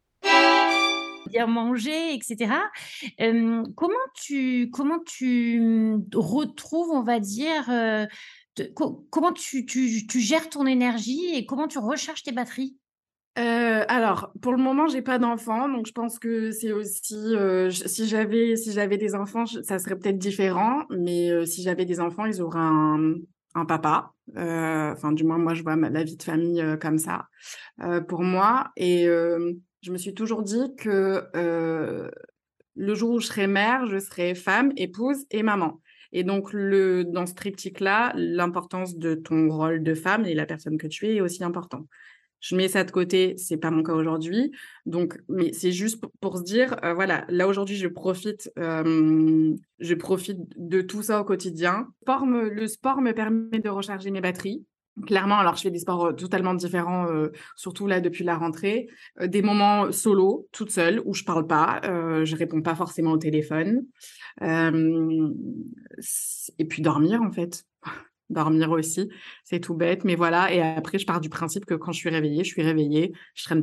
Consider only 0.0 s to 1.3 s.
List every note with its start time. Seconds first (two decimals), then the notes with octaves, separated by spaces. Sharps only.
0.25 C#4 E4 G4 E6
0.69 D6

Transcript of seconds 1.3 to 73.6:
bien manger, etc. comment tu comment tu retrouves, on va dire, euh, comment tu, tu, tu, gères ton énergie et comment tu recharges tes batteries? Euh, alors, pour le moment, j'ai pas d'enfants, donc je pense que c'est aussi euh, si j'avais si j'avais des enfants, ça serait peut-être différent. Mais euh, si j'avais des enfants, ils auraient un, un papa. Euh, enfin, du moins, moi, je vois la vie de famille comme ça pour moi. Et je me suis toujours dit que le jour où je serai mère, je serai femme, épouse et maman. Et donc, le, dans ce triptyque-là, l'importance de ton rôle de femme et la personne que tu es est aussi important. Je mets ça de côté, c'est pas mon cas aujourd'hui. Donc, mais c'est juste pour, se dire, euh, voilà, là aujourd'hui, je profite, euh, je profite de tout ça au quotidien. le sport me permet de recharger mes batteries. Clairement, alors je fais des sports euh, totalement différents, euh, surtout là depuis la rentrée. Euh, des moments solo, toute seule, où je parle pas, euh, je réponds pas forcément au téléphone. et puis dormir en fait, dormir aussi, c'est tout bête, mais voilà. Et après, je pars du principe que quand je suis réveillée, je suis réveillée, je traîne